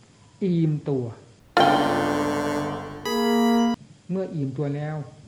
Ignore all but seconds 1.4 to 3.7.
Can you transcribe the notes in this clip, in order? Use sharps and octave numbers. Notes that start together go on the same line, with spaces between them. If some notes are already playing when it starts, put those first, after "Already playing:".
G1 C#2 D3 F4 G5
A#3 G#4 B5